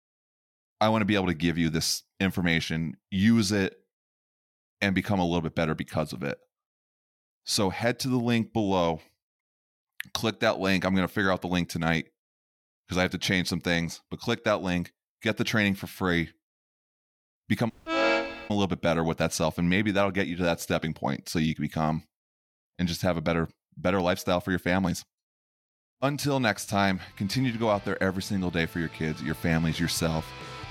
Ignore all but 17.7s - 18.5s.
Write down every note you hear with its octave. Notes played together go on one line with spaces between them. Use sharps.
A#3 C#4 E4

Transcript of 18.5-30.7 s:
a little bit better with that self and maybe that'll get you to that stepping point so you can become and just have a better better lifestyle for your families. Until next time continue to go out there every single day for your kids your families yourself